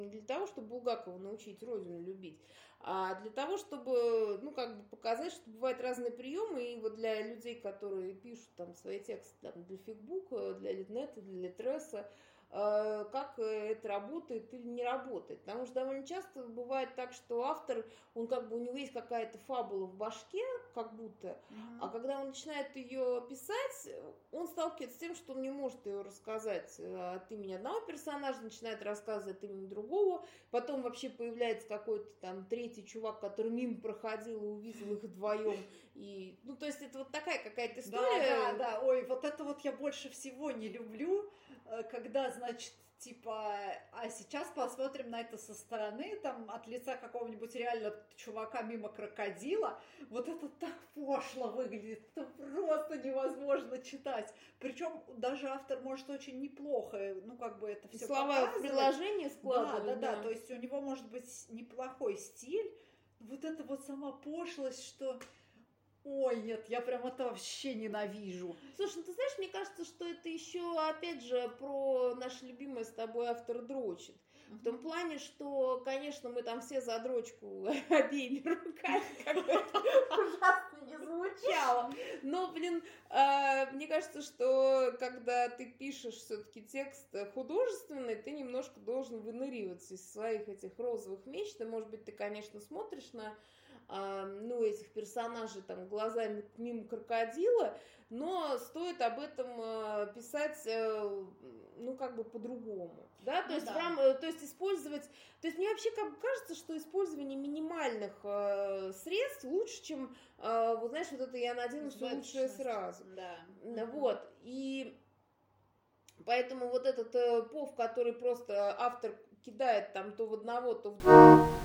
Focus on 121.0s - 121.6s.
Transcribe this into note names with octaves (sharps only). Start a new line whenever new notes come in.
D#3 A#3 D#4 F#4